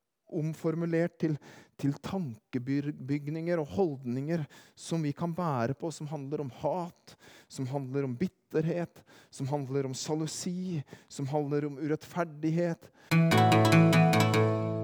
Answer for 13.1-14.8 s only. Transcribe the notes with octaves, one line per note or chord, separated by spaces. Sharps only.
E3
A2 F#4
E4
A2
E4
E3
E3 B3
A2
E4
A2